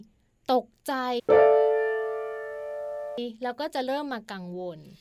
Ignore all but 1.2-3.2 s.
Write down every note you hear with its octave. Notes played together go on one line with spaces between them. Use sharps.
A4 D5 E5 F5